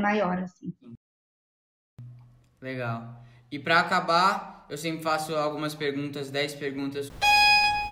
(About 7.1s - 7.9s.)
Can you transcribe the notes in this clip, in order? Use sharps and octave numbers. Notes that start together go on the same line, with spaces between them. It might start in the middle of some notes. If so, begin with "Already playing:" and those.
G#5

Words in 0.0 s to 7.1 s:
maior, assim. Legal. E para acabar, eu sempre faço algumas perguntas, 10 perguntas